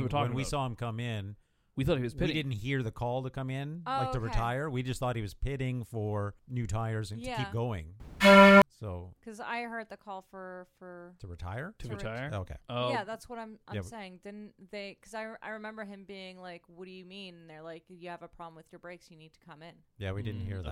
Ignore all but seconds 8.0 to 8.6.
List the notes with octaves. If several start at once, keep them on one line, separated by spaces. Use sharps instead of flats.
G3